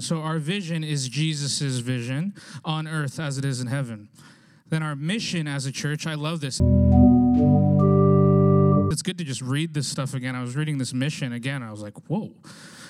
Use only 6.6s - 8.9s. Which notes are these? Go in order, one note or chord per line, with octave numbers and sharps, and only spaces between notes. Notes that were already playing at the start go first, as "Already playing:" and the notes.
Already playing: E2 B2 G3
B3
G2 D3 G3
G4